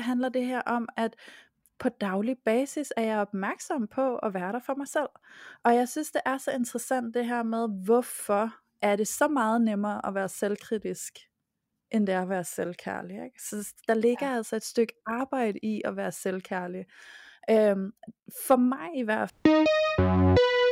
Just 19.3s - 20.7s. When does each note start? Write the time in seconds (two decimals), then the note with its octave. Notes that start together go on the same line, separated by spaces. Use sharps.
19.45 D#4
19.66 D#5
19.98 F#2
20.36 B4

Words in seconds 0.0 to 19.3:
handler det her om, at på daglig basis er jeg opmærksom på at være der for mig selv. Og jeg synes, det er så interessant det her med, hvorfor er det så meget nemmere at være selvkritisk, end det er at være selvkærlig. Ikke? Så der ligger ja. altså et stykke arbejde i at være selvkærlig. Øhm, for mig i hvert